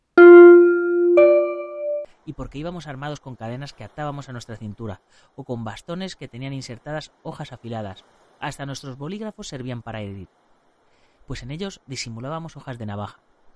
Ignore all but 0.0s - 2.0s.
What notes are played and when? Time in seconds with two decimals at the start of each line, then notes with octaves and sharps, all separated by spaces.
0.18 F4
1.17 D5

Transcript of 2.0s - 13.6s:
y porque íbamos armados con cadenas que atábamos a nuestra cintura, o con bastones que tenían insertadas hojas afiladas. Hasta nuestros bolígrafos servían para herir. Pues en ellos disimulábamos hojas de navaja.